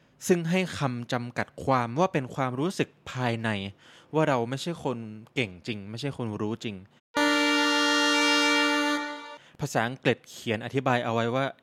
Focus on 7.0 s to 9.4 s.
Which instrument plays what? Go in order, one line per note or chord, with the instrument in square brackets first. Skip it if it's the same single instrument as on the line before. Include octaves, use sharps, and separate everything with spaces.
[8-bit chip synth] D4 [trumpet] A#4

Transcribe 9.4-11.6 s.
ภาษาอังกฤษเขียนอธิบายเอาไว้ว่า